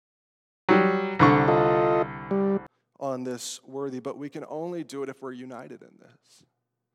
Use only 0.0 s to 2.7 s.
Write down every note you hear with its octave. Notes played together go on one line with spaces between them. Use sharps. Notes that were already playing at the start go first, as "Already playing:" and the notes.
F#3 G3
C2 D3 C#6
F4 A4 D#5
G3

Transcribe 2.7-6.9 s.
on this worthy. But we can only do it if we're united in this.